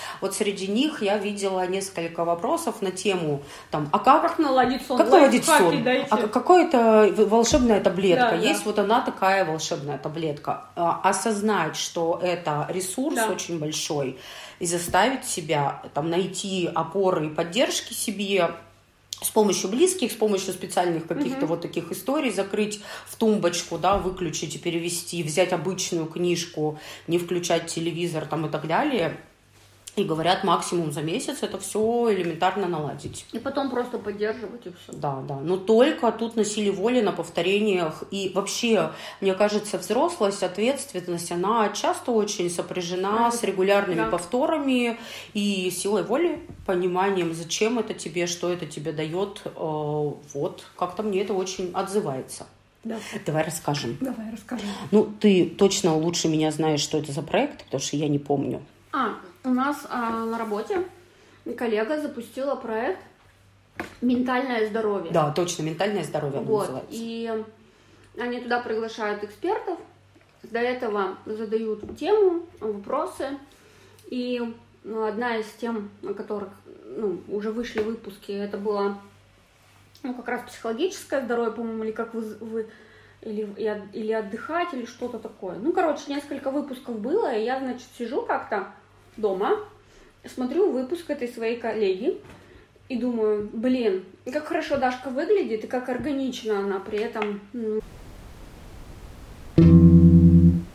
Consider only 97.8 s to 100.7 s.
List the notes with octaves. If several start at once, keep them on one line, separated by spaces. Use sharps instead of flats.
F2 E3